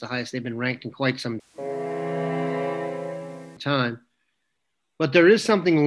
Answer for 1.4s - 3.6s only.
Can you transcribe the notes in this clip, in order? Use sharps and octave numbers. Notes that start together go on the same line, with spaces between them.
C#3 E3 C4